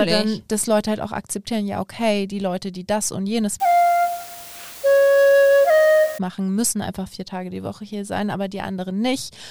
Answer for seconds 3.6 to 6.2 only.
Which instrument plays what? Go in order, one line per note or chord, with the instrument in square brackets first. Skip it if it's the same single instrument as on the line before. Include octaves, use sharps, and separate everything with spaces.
[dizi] G5
F5
C#5
F5
D#5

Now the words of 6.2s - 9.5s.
machen, müssen einfach vier Tage die Woche hier sein, aber die anderen nicht